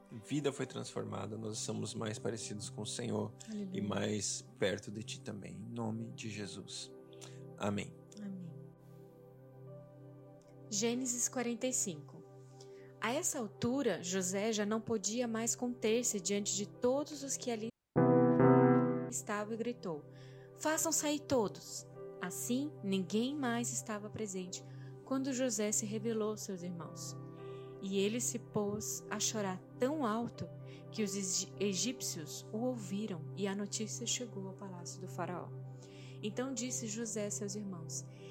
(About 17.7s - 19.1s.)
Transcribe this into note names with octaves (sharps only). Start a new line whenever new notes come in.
C3 E3 B3
C3 E3 B3